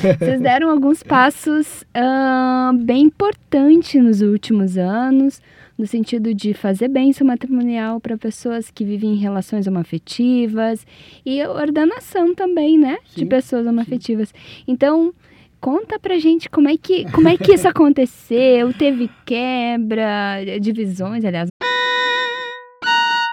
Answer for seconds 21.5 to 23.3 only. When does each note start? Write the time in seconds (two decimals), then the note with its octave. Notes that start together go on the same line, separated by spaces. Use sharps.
21.62 B4 A#6
22.83 A#5 F#6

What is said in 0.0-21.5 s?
Vocês deram alguns passos uh, bem importantes nos últimos anos no sentido de fazer bênção matrimonial para pessoas que vivem em relações homoafetivas e ordenação também, né, sim, de pessoas homoafetivas. Sim. Então, conta pra gente como é que como é que isso aconteceu, teve quebra, divisões, aliás,